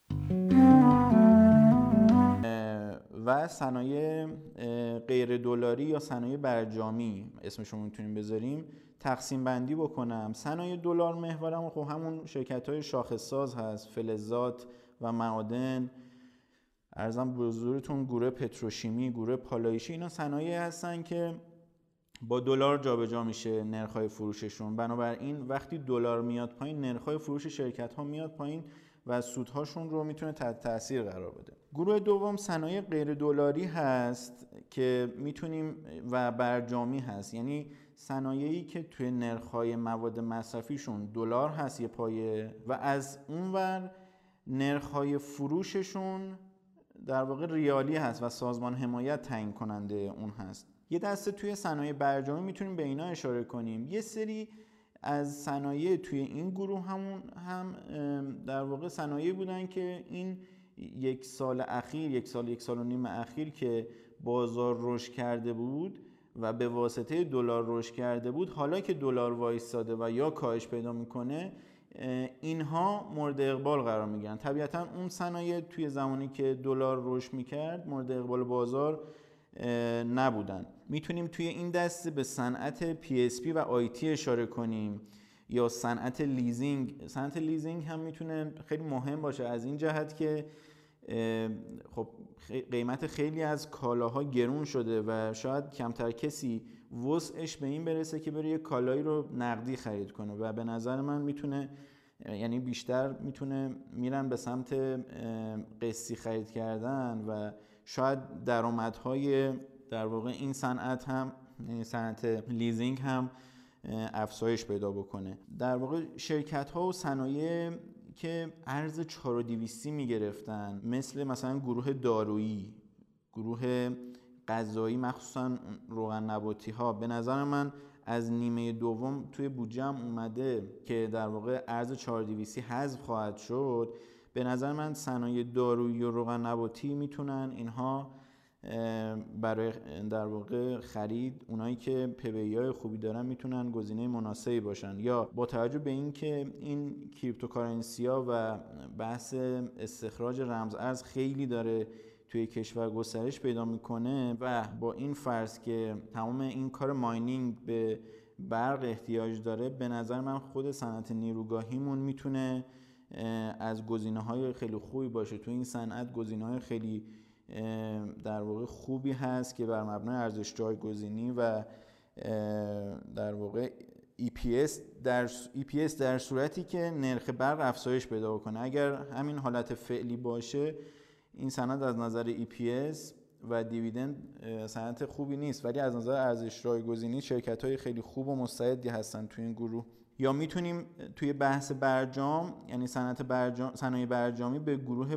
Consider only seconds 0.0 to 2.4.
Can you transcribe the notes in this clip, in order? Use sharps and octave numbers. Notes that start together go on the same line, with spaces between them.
G1
F#3
F#2 C4
D3
B3
G1
F#3 A3
F#2
D3
A1 B3
G3 A3
G2 B3